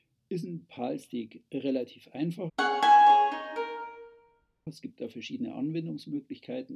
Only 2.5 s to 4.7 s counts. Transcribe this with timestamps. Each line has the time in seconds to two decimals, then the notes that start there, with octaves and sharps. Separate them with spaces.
2.58 G#4 C#5 F#5
2.83 E4 G#5
3.07 G#4 C#5
3.32 D#4
3.56 A#4